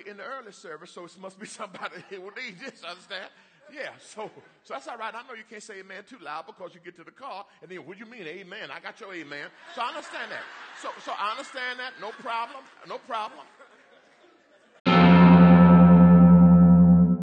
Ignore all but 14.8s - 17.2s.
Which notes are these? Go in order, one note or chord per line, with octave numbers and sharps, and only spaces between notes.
E2 F3 F#3 C4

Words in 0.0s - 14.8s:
in the early service, so it must be somebody who need this. Understand? Yeah, so so that's all right. I know you can't say amen too loud because you get to the car and then what do you mean amen? I got your amen. So I understand that. So so I understand that. No problem. No problem.